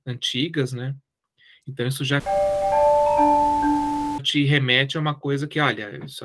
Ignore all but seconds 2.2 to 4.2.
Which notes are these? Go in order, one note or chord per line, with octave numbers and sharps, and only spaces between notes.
D5 G5
G5
D5 A5
A#5
D4 A5
D4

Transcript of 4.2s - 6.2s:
te remete a uma coisa que, olha, isso